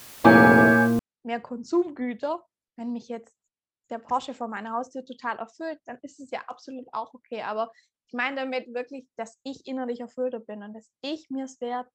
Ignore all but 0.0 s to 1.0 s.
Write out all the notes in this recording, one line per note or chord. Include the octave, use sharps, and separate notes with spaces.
F1 A#2 E4 C#5 G#5 D6 G6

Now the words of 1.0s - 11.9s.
mehr Konsumgüter. Wenn mich jetzt der Porsche vor meiner Haustür total erfüllt, dann ist es ja absolut auch okay. Aber ich meine damit wirklich, dass ich innerlich erfüllter bin und dass ich mir es wert